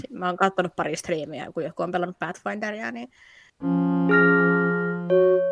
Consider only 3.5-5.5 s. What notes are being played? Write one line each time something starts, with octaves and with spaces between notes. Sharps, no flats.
F3 C#4
G#4 F6 A#6
F#4 C#5